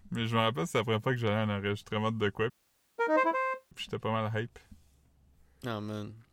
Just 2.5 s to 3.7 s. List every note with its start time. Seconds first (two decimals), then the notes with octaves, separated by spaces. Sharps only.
2.99 A#4
3.08 D#4
3.17 C5
3.25 E4
3.34 C5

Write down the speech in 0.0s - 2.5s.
Mais je me rappelle c'est la première fois que j'allais à un enregistrement de quoi,